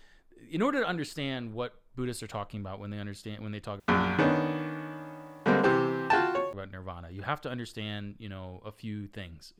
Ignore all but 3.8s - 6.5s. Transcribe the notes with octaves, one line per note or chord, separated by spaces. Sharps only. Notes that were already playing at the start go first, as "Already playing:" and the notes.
A#1 F#2
D#3 B3 C#4 D4
D3 G3 G#3 A#3 C4
C3 E3 G4 C5
F4 F#4 G5 A5
C#5